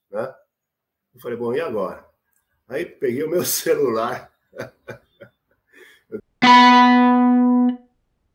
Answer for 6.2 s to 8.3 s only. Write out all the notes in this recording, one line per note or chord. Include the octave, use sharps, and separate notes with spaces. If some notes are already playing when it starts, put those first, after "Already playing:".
B3 B5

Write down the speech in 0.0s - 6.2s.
né? Eu falei, bom, e agora? Aí peguei o meu celular eu